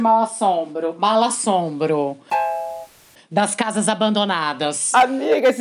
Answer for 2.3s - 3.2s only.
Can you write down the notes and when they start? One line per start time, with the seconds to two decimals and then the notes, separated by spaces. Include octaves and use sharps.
2.31 C5 E5 G#5 A5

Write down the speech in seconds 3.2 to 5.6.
das casas abandonadas. Amigas,